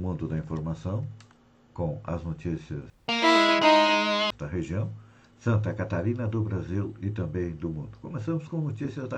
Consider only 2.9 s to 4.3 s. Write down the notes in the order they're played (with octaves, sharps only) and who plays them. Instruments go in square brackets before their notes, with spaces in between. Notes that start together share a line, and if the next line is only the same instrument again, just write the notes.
[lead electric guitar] A#3
[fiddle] E4
[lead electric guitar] G#3
[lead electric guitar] G#3 [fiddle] D#4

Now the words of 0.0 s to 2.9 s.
mundo da informação com as notícias